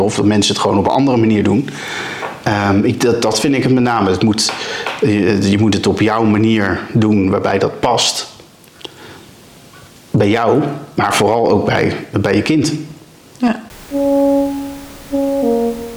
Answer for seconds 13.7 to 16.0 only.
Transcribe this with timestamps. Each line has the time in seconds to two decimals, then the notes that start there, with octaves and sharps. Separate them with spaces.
13.93 C#4
15.13 C#4
15.43 A#3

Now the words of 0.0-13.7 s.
Of dat mensen het gewoon op een andere manier doen. Um, ik, dat, dat vind ik het met name. Het moet, je, je moet het op jouw manier doen waarbij dat past. Bij jou, maar vooral ook bij, bij je kind.